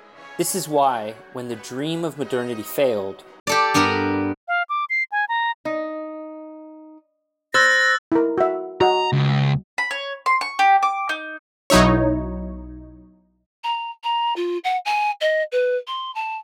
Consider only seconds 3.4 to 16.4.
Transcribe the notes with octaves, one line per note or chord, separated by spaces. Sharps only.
G4 A4 D5
G2 B3 A#4 A#5
F5
D6
C7
G#5
A#5
D#4
C5 E6 F#6 A6 A#6
E4 A#4
F#4 E5
F#4 D#5 A#5
C#2
B5
C#5
C6
C#6
G4
D6
D#4
B1 F#3 D#4 E4 C#5
A#5
A#5
F4
F#5
G#5
D#5
B4
C6
A5